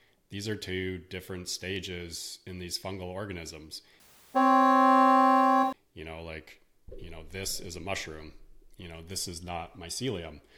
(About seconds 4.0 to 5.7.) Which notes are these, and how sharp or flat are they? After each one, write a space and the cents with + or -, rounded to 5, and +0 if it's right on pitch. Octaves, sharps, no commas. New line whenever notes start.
C4 +0 C#5 +0